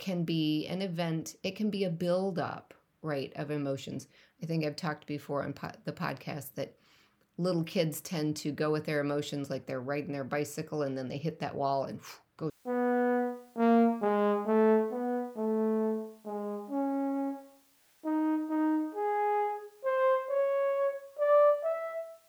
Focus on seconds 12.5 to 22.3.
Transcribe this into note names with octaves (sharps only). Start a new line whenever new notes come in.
B3
A#3
G#3
A3
B3
A3
G#3
C#4
D#4
D#4
G#4
C5
C#5
D5
E5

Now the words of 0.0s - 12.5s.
can be an event, it can be a build up, right, of emotions. I think I've talked before on po- the podcast that little kids tend to go with their emotions like they're riding their bicycle and then they hit that wall and go